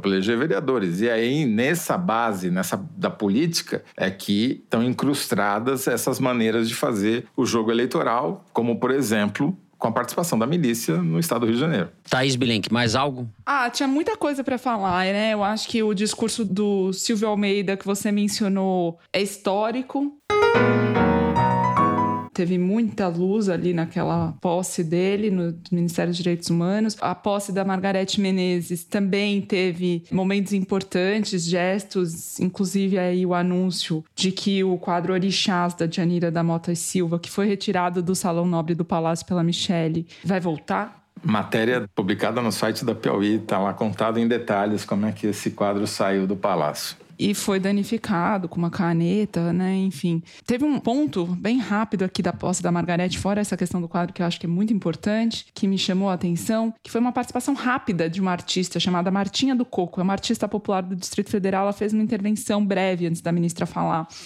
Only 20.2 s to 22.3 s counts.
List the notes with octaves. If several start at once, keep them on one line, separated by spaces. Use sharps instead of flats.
G#4
A#4
A#2 G#3 B3 B4
E2 D#3 F#3 A#3
B2 F#3 B3 A#5
A#5
B5
G#2 E3 B3 C#6
B5